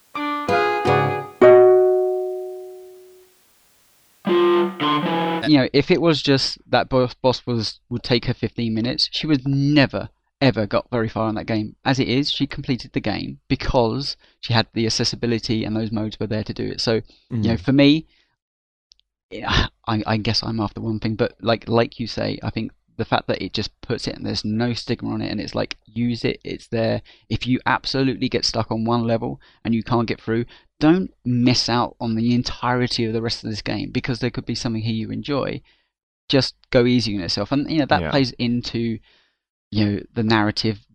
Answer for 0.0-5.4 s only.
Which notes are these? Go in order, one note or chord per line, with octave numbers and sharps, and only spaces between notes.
D4 D6
F4 G#4 B4 F5
G#2 C#3 F#4 G#4 B4 D5
F#4 D#5
G3 F4
D3 C6
F3 E4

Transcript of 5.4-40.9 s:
you know if it was just that boss boss was would take her 15 minutes she would never ever got very far in that game. As it is, she completed the game because she had the accessibility and those modes were there to do it. So, mm. you know, for me, yeah, I, I guess I'm after one thing, but like like you say, I think the fact that it just puts it and there's no stigma on it and it's like use it it's there if you absolutely get stuck on one level and you can't get through don't miss out on the entirety of the rest of this game because there could be something here you enjoy just go easy on yourself and you know that yeah. plays into you know the narrative